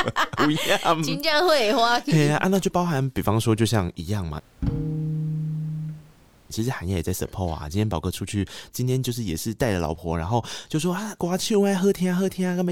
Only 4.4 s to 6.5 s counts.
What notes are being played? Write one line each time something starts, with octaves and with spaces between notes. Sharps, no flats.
D#3 C#4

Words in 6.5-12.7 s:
其实韩亚也在 support 啊。今天宝哥出去，今天就是也是带着老婆，然后就说啊，刮秋啊，喝天啊，喝天啊，干嘛？